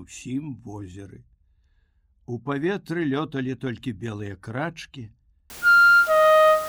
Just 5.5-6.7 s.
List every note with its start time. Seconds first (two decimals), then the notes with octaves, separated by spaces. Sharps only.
5.65 F6
6.09 D#5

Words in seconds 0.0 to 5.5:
ўсім возеры. У паветры лёталі толькі белыя крачки